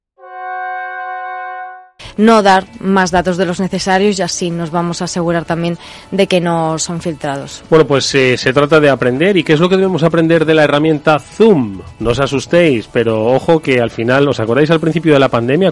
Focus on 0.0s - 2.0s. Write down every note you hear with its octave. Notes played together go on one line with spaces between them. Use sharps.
F#4 C5 F#5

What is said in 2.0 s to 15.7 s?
no dar más datos de los necesarios y así nos vamos a asegurar también de que no son filtrados. Bueno, pues eh, se trata de aprender. ¿Y qué es lo que debemos aprender de la herramienta Zoom? No os asustéis, pero ojo que al final, ¿os acordáis al principio de la pandemia